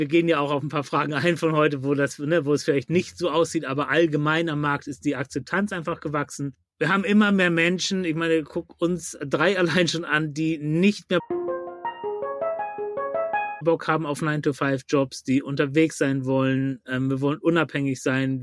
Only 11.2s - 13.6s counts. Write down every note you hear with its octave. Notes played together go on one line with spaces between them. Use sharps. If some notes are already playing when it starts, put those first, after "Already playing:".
Already playing: A#5
F4
C5
F5
A#5
G#4
C#5
E5
G#5
G#4
C#5
E5
G#5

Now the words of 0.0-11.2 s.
Wir gehen ja auch auf ein paar Fragen ein von heute, wo das, ne, wo es vielleicht nicht so aussieht, aber allgemein am Markt ist die Akzeptanz einfach gewachsen wir haben immer mehr Menschen, ich meine, guck uns drei allein schon an, die nicht mehr